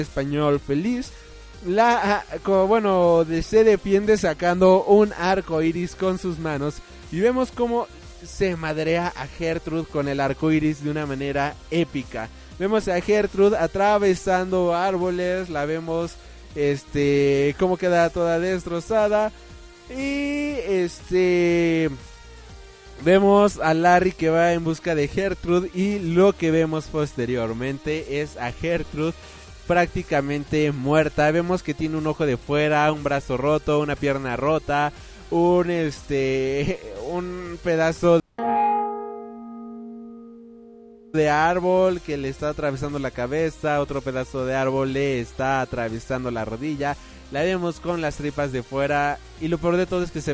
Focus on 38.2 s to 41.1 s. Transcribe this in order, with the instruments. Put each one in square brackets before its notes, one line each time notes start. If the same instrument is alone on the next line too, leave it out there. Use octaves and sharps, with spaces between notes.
[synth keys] A#3 [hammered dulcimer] G#4